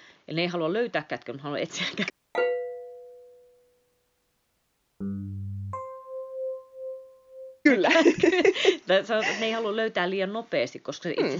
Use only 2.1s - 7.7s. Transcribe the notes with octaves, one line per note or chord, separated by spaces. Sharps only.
B4 F5
G2
C5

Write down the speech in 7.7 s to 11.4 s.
Kyllä. ne ei halua löytää liian nopeasti, koska se, itse mm.